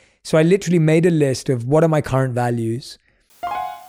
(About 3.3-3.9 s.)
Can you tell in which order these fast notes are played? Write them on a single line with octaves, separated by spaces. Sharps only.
F5 C6 G#5 F#5